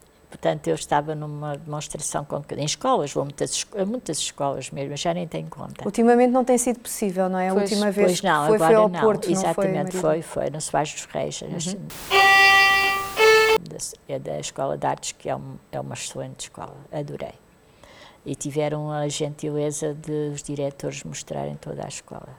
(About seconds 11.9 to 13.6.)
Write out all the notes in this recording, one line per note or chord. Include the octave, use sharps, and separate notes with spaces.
G4
A4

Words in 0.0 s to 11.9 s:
portanto, eu estava numa demonstração com, em escolas, vou muitas, a muitas escolas mesmo, já nem tenho conta. Ultimamente não tem sido possível, não é? A última vez pois não, foi, agora foi ao não, Porto, exatamente, não foi, foi, foi no Soares dos Reis, uhum.